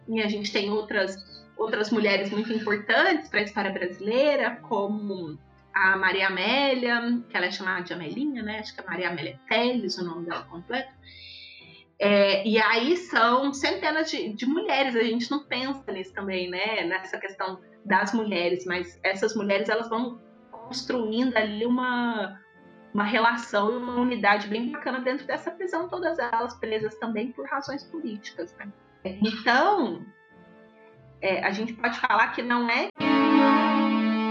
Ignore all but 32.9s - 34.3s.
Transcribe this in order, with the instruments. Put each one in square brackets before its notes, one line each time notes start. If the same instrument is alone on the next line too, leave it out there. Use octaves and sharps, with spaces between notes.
[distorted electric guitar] A3 [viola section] C#4 D#4
[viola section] C#4 D#4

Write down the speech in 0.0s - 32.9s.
e a gente tem outras outras mulheres muito importantes para a história brasileira, como a Maria Amélia, que ela é chamada de Amelinha, né? Acho que é Maria Amélia Teles, o nome dela completo. É, e aí são centenas de, de, mulheres, a gente não pensa nisso também, né? Nessa questão das mulheres, mas essas mulheres elas vão construindo ali uma, uma relação, uma unidade bem bacana dentro dessa prisão, todas elas presas também por razões políticas, né? Então, é, a gente pode falar que não é